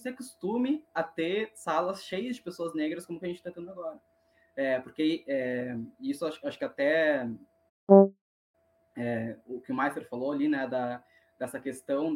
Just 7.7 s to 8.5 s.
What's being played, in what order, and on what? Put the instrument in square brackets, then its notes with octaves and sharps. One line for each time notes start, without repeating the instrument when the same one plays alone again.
[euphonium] G3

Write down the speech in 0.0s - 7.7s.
se acostume a ter salas cheias de pessoas negras como que a gente está tendo agora. É, porque é, isso acho, acho, que até